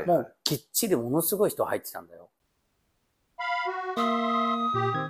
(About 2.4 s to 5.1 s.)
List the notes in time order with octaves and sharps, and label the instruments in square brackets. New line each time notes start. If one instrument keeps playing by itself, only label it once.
[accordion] F5 B5
F#4
[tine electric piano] A#3 [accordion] E5 C6 [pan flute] D#6
[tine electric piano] A#2 [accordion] G4
[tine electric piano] D#3 G#6 [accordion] C4